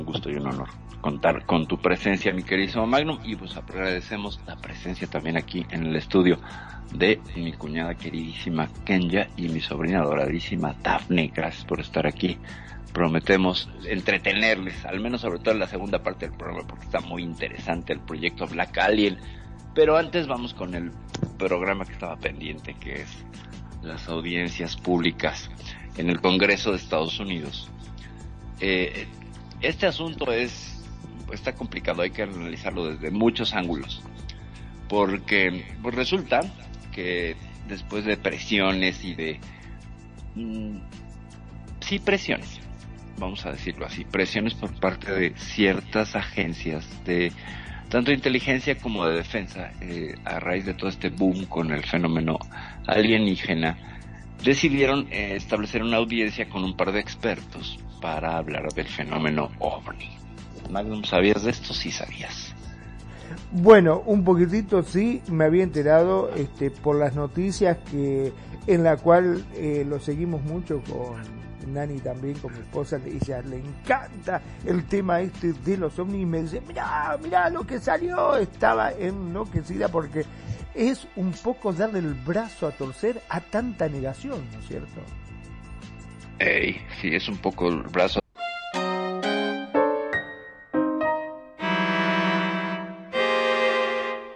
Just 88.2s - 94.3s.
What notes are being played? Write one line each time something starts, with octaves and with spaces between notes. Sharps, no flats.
F5
F#3 C4 D#5 A#5 D#6
G#3 C4 C#4 E4 F#5 G5
D4 A4 C5 C#5
A#6
C4 D#4
D#5 A#5
E3 F#3 G3 D#4 E4
A#3 F4 G4 G#4 C5 D#5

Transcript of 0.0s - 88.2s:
gusto y un honor contar con tu presencia, mi queridísimo Magnum, y pues agradecemos la presencia también aquí en el estudio de mi cuñada queridísima Kenya y mi sobrina adoradísima Daphne. Gracias por estar aquí. Prometemos entretenerles, al menos sobre todo en la segunda parte del programa, porque está muy interesante el proyecto Black Alien. Pero antes vamos con el programa que estaba pendiente, que es las audiencias públicas en el Congreso de Estados Unidos eh, este asunto es está complicado, hay que analizarlo desde muchos ángulos, porque pues resulta que después de presiones y de mm, sí presiones, vamos a decirlo así, presiones por parte de ciertas agencias de tanto de inteligencia como de defensa, eh, a raíz de todo este boom con el fenómeno alienígena, decidieron eh, establecer una audiencia con un par de expertos para hablar del fenómeno ovni. Magnum, ¿sabías de esto? Sí sabías. Bueno, un poquitito sí, me había enterado este, por las noticias que en la cual eh, lo seguimos mucho con Nani también, con mi esposa, ella le encanta el tema este de los ovnis y me dice, mira, mira lo que salió, estaba enloquecida porque es un poco darle el brazo a torcer a tanta negación, ¿no es cierto? Ey, sí, es un poco el brazo